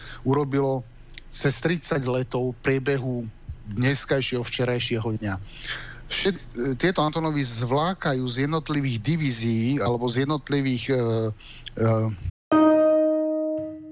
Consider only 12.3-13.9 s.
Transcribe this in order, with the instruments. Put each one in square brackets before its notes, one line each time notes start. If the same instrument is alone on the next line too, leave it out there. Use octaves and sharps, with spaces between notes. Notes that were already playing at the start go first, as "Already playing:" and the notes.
[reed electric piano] D#4 D#5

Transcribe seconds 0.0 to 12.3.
urobilo cez 30 letov v priebehu dneskajšieho, včerajšieho dňa. Všet, e, tieto Antonovy zvlákajú z jednotlivých divízií alebo z jednotlivých, e, e,